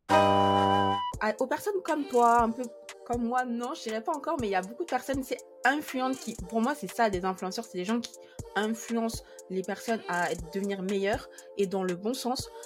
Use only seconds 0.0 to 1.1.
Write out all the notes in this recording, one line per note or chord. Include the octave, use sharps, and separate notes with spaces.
G2 D#4 D#5 G5 B5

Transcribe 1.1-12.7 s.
aux personnes comme toi, un peu comme moi. Non, je dirais pas encore, mais il y a beaucoup de personnes, c'est influentes qui, pour moi, c'est ça, des influenceurs, c'est des gens qui influencent les personnes à devenir meilleures et dans le bon sens.